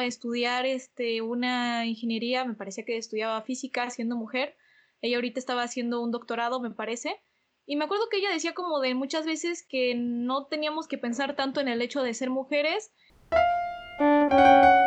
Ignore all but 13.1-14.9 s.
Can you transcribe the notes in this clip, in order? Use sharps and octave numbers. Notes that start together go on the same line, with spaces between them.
E5
F5
D4
C#4 G5
F#5
G5
F#5